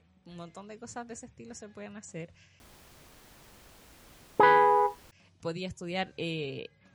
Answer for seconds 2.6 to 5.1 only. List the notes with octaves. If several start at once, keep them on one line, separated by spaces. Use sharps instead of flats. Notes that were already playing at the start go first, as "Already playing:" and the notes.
G#4 B4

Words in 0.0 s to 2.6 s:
un montón de cosas de ese estilo se pueden hacer.